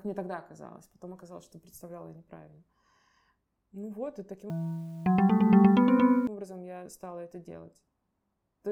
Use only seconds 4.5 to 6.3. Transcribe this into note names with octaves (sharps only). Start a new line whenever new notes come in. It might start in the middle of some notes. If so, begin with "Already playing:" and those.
Already playing: E3
F#3
G3
A3
A3
G3
G3
B3
C4
B3